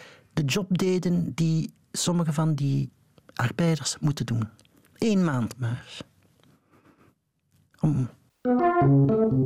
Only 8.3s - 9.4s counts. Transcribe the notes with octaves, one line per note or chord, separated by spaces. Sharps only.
B3
F4
C#3
A3
C3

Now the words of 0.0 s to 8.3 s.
de job deden die sommige van die arbeiders moeten doen. Eén maand maar. Om,